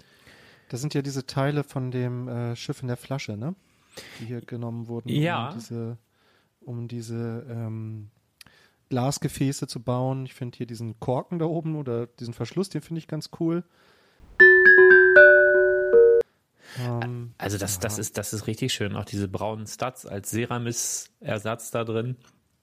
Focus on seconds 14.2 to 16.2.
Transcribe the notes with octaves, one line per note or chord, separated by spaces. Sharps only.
F#4 A6
G#6
F#4
G6
D5 F#6
F#4
A#4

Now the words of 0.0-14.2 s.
Das sind ja diese Teile von dem äh, Schiff in der Flasche, ne? Die hier genommen wurden, Ja. um diese, um diese ähm, Glasgefäße zu bauen. Ich finde hier diesen Korken da oben oder diesen Verschluss, den finde ich ganz cool.